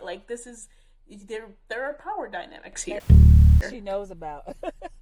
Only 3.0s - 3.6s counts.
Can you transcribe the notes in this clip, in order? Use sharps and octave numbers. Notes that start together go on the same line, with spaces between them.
D1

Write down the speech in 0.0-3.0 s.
Like, this is, there, there are power dynamics here.